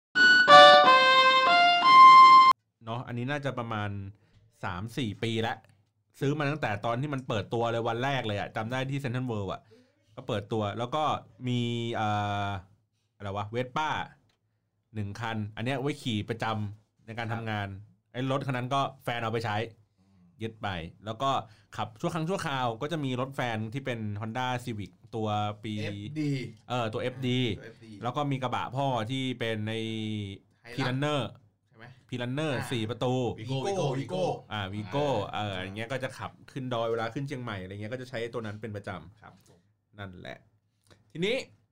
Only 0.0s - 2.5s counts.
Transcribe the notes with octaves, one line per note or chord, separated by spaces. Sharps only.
F#6
D5 F#5
C5
F5
C6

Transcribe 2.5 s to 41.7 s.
เนาะอันนี้น่าจะประมาณสามสี่ปีแล้วซื้อมาตั้งแต่ตอนที่มันเปิดตัวเลยวันแรกเลยอะจำได้ที่เซนทรัลเวิลด์อะก็เปิดตัวแล้วก็มีเอ่ออะไรวะเวสป้าหนึ่งคัน อันเนี้ยไว้ขี่ประจำในการทำงานไอ้รถคันนั้นก็แฟนเอาไปใช้ยึดไปแล้วก็ ขับชั่วครั้งชั่วคราวก็จะมีรถแฟนที่เป็น Honda Civic ตัว ปี FD เออตัว FD ตัว FD แล้วก็มีกระบะพ่อที่เป็นใน Hilux Prerunner ใช่ไหม Prerunner อ่า สี่ประตู วิโก้วิโก้วิโก้ อ่าวิโก้เอออย่างเงี้ยก็จะขับขึ้นดอยเวลาขึ้นเชียงใหม่อะไรเงี้ยก็จะใช้ตัวนั้นเป็นประจำ ครับผมนั่นแหละทีนี้